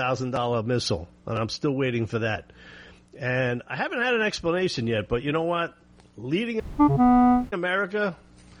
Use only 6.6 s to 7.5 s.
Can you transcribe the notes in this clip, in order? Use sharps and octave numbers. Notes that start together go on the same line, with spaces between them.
D4
C#3
B3